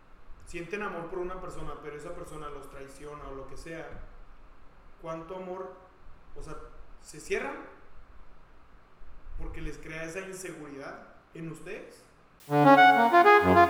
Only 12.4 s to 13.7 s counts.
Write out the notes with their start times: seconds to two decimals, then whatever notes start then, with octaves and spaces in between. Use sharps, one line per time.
12.50 D3
12.64 C#4
12.77 F#5
12.96 A#3
13.12 F4
13.25 G#4
13.42 F#2
13.55 F4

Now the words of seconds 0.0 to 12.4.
sienten amor por una persona, pero esa persona los traiciona o lo que sea, ¿cuánto amor, o sea, se cierran porque les crea esa inseguridad en ustedes?